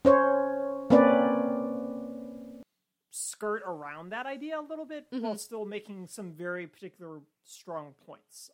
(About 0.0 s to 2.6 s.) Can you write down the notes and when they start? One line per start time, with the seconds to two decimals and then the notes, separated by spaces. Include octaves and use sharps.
0.05 C#4 C5 C#5
0.90 A#3 C4 C#4 B4 D5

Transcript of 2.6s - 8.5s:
skirt around that idea a little bit while still making some very particular strong points